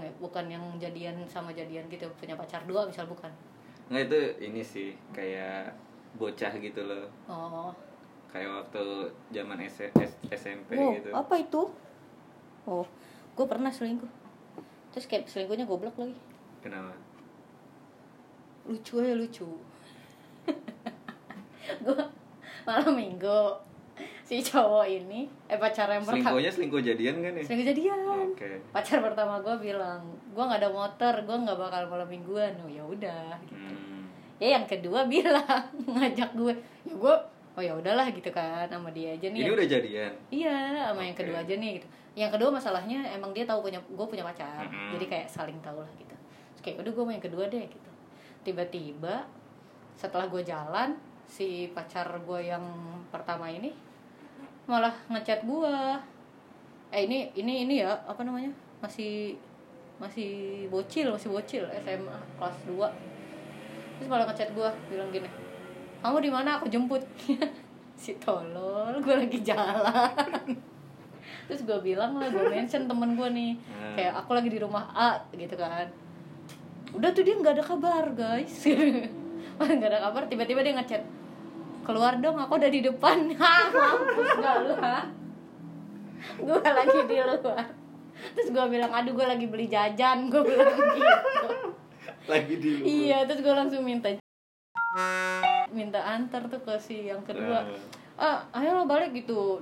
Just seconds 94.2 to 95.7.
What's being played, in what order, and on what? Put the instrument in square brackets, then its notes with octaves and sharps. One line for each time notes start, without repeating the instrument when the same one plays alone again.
[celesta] A#5 F6
[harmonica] F#3 [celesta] E6
[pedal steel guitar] F#5 D6 [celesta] G5 F7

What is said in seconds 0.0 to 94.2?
ya? Bukan yang jadian sama jadian gitu punya pacar dua misal bukan? Nggak itu ini sih kayak bocah gitu loh. Oh. Kayak waktu zaman S- S- SMP oh gitu. apa itu? Oh gue pernah selingkuh. Terus kayak selingkuhnya goblok lagi. Kenapa? Lucu aja lucu. Gue malam minggu. Si cowok ini eh pacar yang pertama. Selingkuhnya selingkuh jadian kan ya? Selingkuh jadian. Oke. Pacar pertama gue bilang gue nggak ada motor gue nggak bakal malam mingguan. Oh ya udah gitu. Hmm. ya yang kedua bilang ngajak gue. Ya gue oh ya udahlah gitu kan sama dia aja nih. Ini udah jadian? Iya sama yang Oke. kedua aja nih gitu. Yang kedua masalahnya emang dia tahu punya gue punya pacar. Mm-mm. jadi kayak saling tahu lah gitu. Terus kayak udah gue mau yang kedua deh gitu. Tiba-tiba setelah gue jalan si pacar gue yang pertama ini malah ngechat gue eh ini ini ini ya apa namanya? Masih masih bocil masih bocil SMA kelas 2 terus malah ngechat gue bilang gini kamu di mana? Aku jemput. Si tolol gue lagi jalan. Terus gue bilang lah gue mention temen gue nih Hmm. kayak aku lagi di rumah A gitu kan. Udah tuh dia nggak ada kabar guys. Nggak ada kabar tiba-tiba dia ngechat keluar dong aku udah di depan. Hah, mampus gak lu ha? gue lagi di luar. Terus gue bilang aduh gue lagi beli jajan. Gue bilang gitu. Lagi di luar. iya terus gue langsung minta